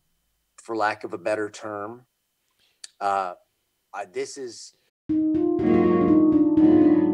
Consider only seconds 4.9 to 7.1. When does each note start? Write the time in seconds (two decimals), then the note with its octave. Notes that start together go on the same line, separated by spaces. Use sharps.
5.09 D#4
5.35 F4
5.59 G#2 F#3 A#3 D#4 F#4
5.66 F4
5.74 F#4
5.84 F4
6.01 D4
6.08 D#4
6.32 D4
6.57 G#2 F#3 B3 D#4
6.64 F4
6.72 D#4
6.81 D4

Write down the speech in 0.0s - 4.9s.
for lack of a better term. Uh, I, this is